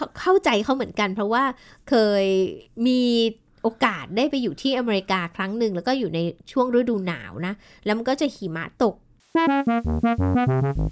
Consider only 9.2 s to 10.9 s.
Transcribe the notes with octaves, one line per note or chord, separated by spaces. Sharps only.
E4
C#4
A#3
D#2
A#3
F#2
B3
C3
C#3
G#1